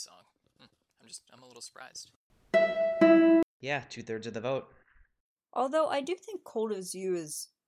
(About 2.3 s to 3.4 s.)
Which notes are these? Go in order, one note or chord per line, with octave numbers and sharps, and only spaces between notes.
E5
E4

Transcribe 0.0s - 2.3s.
song. Hmm. I'm just, I'm a little surprised.